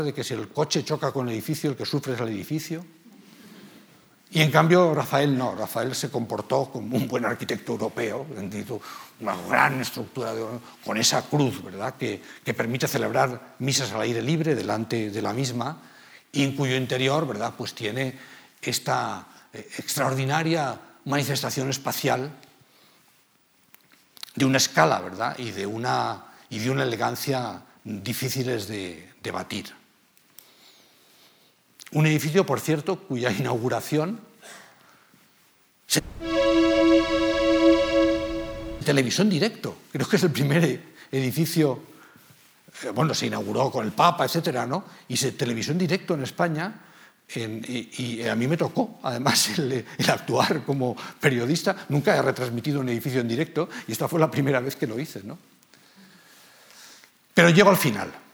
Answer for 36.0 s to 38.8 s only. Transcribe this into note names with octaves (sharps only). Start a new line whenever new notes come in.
E4 C#5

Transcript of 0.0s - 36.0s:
de que si el coche choca con el edificio, el que sufre es el edificio. Y en cambio Rafael no, Rafael se comportó como un buen arquitecto europeo, una gran estructura de, con esa cruz, ¿verdad? Que permite celebrar misas al aire libre delante de la misma y en cuyo interior ¿verdad? Pues tiene esta eh, extraordinaria manifestación espacial de una escala ¿verdad? Y, de una, y de una elegancia difíciles de, de batir. Un edificio, por cierto, cuya inauguración se